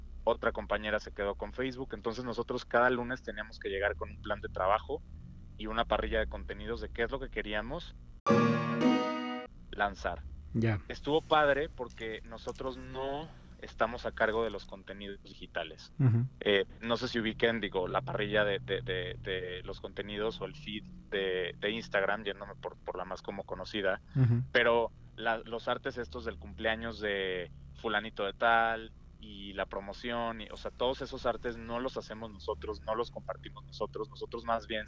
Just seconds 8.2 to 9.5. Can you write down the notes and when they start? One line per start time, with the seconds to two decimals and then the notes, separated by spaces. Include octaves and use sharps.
8.27 A#2 D#3 C#5 D6
8.81 B3 D#4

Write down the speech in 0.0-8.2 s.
otra compañera se quedó con Facebook, entonces nosotros cada lunes teníamos que llegar con un plan de trabajo y una parrilla de contenidos de qué es lo que queríamos